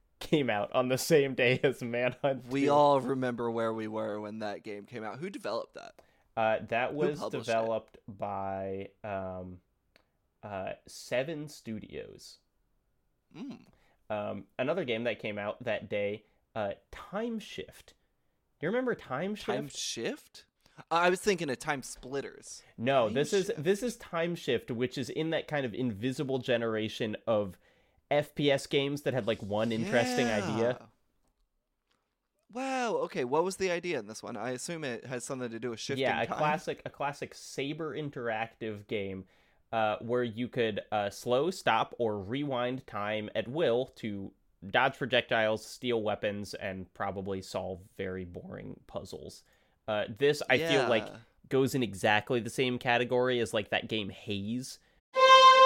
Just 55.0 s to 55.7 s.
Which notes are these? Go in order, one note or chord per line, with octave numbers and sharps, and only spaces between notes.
C5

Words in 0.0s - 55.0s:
came out on the same day as Manhunt 2. We all remember where we were when that game came out. Who developed that? Uh, that was published it? developed by um, uh, Seven Studios. Mm. Um, another game that came out that day, uh, Time Shift. Do you remember Time Shift? Time Shift? I was thinking of Time Splitters. no, Time this is this is Time Shift, which is in that kind of invisible generation of FPS games that had like one interesting idea. Wow. Okay. What was the idea in this one? I assume it has something to do with shifting yeah, a time. classic a classic saber interactive game uh, where you could uh, slow, stop, or rewind time at will to dodge projectiles, steal weapons, and probably solve very boring puzzles. Uh, this I feel like goes in exactly the same category as like that game Haze.